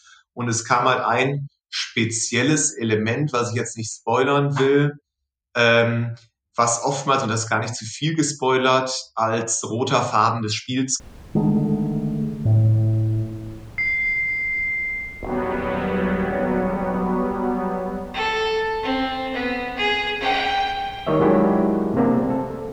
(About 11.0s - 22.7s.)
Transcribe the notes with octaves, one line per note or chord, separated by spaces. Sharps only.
D3 D#3 G#3 A3
A2
C7
D#1 F#3 G3 B3
A4
C4
B3
G#4
G5
D#3 G3 C#5 D#5 E5
D#3 F#3 G#3 D4 E4 G4
C3 A#3 C4 D4
A4